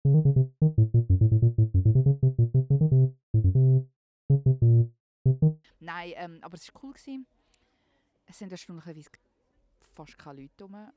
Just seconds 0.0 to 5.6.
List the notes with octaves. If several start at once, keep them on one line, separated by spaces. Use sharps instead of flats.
C#3
D#3
C#3
C3
D#3
A2
A#2
F#2
A2
A2
A#2
A2
F#2
A2
C3
C#3
C3
A#2
C3
C#3
D#3
C3
A2
F#2
C3
C#3
C3
A#2
C3
D#3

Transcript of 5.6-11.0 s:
Nein, ähm, aber es war cool. Gewesen. Es sind erstaunlicherweise fast keine Leute rum.